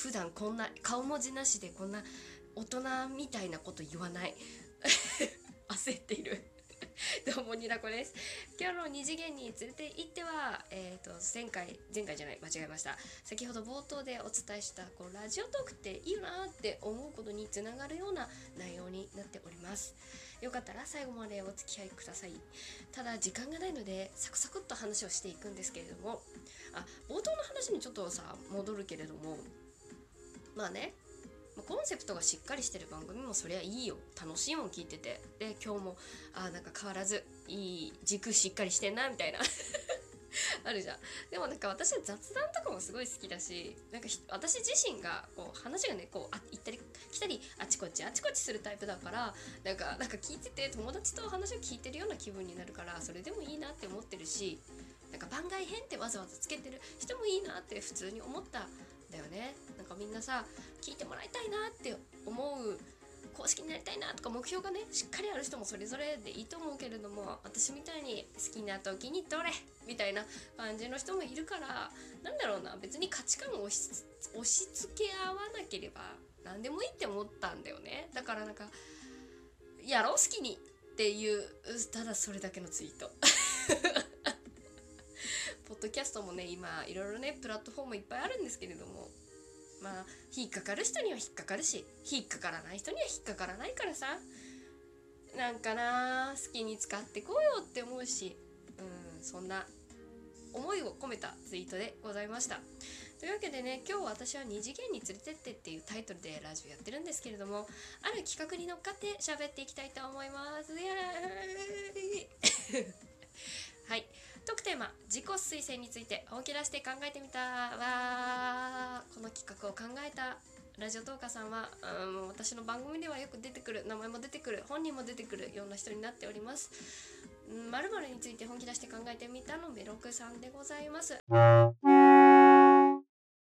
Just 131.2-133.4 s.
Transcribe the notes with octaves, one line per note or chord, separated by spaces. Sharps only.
A#2
C#4 F#4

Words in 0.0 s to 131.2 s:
普段こんな顔文字なしでこんな大人みたいなこと言わない。焦っている。どうもにらこです。今日の二次元に連れて行ってはえ、ー、と前回前回じゃない間違えました。先ほど冒頭でお伝えしたこうラジオトークっていいよなって思うことにつながるような内容になっております。よかったら最後までお付き合いください。ただ時間がないのでサクサクっと話をしていくんですけれども。あ冒頭の話にちょっとさ戻るけれども。まあね。コンセプトがしっかりしてる番組もそりゃいいよ。楽しいもん聞いてて。で今日もあなんか変わらずいい軸しっかりしてんなみたいな。あるじゃん。でもなんか私は雑談とかもすごい好きだしなんか私自身がこう話がねこうあ行ったり来たりあちこちあちこちするタイプだからなんかなんか聞いてて友達と話を聞いてるような気分になるからそれでもいいなって思ってるしなんか番外編ってわざわざつけてる人もいいなって普通に思ったんだよね。なんかみんなさ聞いてもらいたいなって思う公式になりたいなとか目標がねしっかりある人もそれぞれでいいと思うけれども私みたいに好きな時にどれみたいな感じの人もいるからなんだろうな別に価値観を押し押し付け合わなければ何でもいいって思ったんだよね。だからなんかやろう好きにっていうただそれだけのツイート。ポッドキャストもね今いろいろねプラットフォームいっぱいあるんですけれどもまあ引っかかる人には引っかかるし引っかからない人には引っかからないからさ。なんかな好きに使ってこうよって思うしうんそんな思いを込めたツイートでございました。というわけでね今日私は2次元に連れてってっていうタイトルでラジオやってるんですけれども ある企画に乗っかって喋っていきたいと思います。自己推薦について本気出して考えてみたわこの企画を考えたラジオトーカーさんは、うん、私の番組ではよく出てくる名前も出てくる。本人も出てくる。ような人になっておりますまる。について本気出して考えてみたのメロクさんでございます。